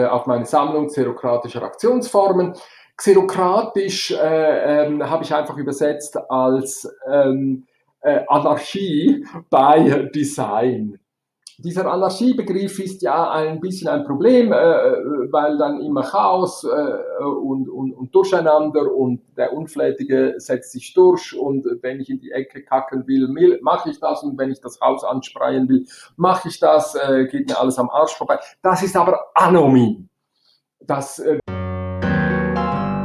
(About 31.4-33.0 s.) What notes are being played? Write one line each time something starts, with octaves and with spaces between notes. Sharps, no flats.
F#2
D#2 F#3 C4 B4 G6 G#6
F#4
F5 G#5 C6 E6
G1 E6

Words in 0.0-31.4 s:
auf meine Sammlung xerokratischer Aktionsformen. Xerokratisch äh, ähm, habe ich einfach übersetzt als ähm, äh, Anarchie bei Design dieser Anarchiebegriff ist ja ein bisschen ein Problem, äh, weil dann immer Chaos äh, und, und, und Durcheinander und der Unflätige setzt sich durch und wenn ich in die Ecke kacken will, mache ich das und wenn ich das Haus anspreien will, mache ich das, äh, geht mir alles am Arsch vorbei. Das ist aber Anomie, das äh,